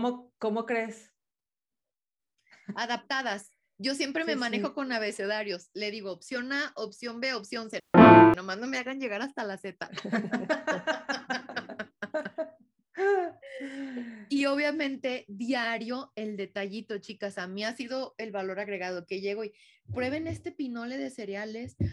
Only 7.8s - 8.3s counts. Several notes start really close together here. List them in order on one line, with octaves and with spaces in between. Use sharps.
F3 A3 A2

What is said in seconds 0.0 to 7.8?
¿Cómo, ¿Cómo crees? adaptadas. Yo siempre me Sí, manejo sí. con abecedarios. Le digo opción A, opción B, opción C.